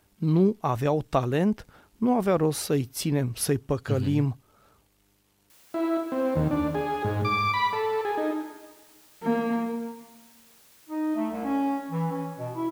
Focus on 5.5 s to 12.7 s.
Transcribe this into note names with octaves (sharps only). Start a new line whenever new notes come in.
E4
C4
D#2
D4
G#4
G#2
D6
B5
A4
G#4
D#4
A#3
D#4
A3
C2
C#4
E3
C#4
B2
E4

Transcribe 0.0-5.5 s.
nu aveau talent, nu avea rost să-i ținem, să-i păcălim mm-hmm.